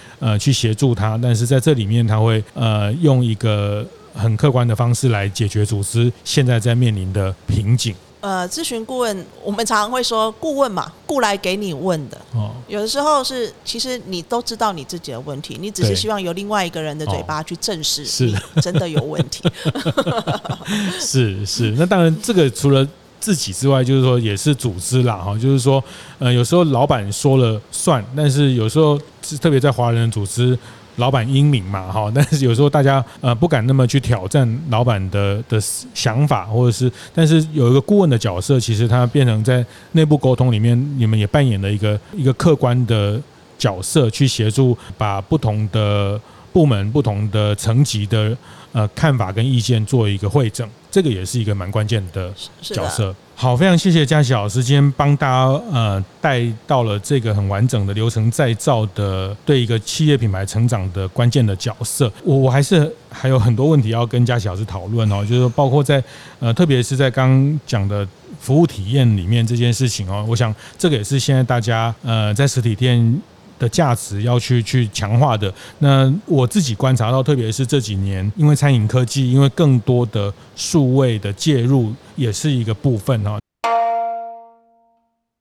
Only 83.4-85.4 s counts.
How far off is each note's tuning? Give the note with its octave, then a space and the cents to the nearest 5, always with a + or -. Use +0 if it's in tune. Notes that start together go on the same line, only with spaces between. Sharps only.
A#3 -20